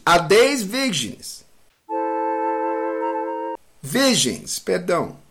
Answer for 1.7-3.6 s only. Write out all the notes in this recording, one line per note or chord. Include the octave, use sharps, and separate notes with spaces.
E4 A4 C5 A5
A#5
A5
A#5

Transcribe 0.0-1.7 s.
a dez virgens.